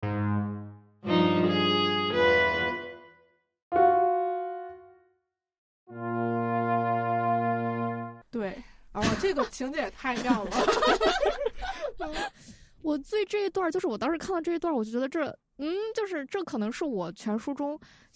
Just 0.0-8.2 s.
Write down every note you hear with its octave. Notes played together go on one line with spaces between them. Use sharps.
G#2
G2 F3 D#4
G#4
E2 F4 B4
F4 F#4
A#2 F4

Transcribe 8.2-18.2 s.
对，哦，这个情节也太妙了。我对这一段，就是我当时看到这一段，我就觉得这，嗯，就是这可能是我全书中